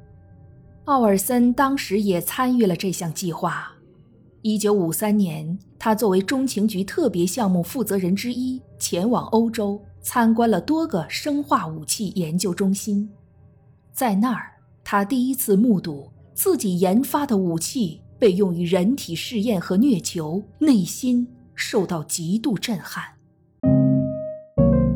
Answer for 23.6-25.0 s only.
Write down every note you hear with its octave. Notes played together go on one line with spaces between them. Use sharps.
F#2 C#3 F3 G#3 C4 D#5
C2 C3 D#3 F#3 A#3 C#5
C5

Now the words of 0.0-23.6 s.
奥尔森当时也参与了这项计划，一九五三年，他作为中情局特别项目负责人之一，前往欧洲参观了多个生化武器研究中心。在那儿，他第一次目睹自己研发的武器被用于人体试验和虐囚，内心受到极度震撼。